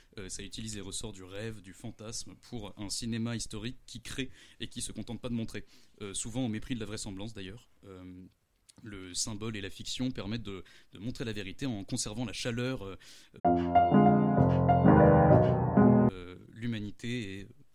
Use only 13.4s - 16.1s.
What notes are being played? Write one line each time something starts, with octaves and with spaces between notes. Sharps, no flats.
F2 F5
F5
D3 G#3
F5
F1
F5
D#2 D#3 G#3
B4
D5
B1 D#5
B2 G#3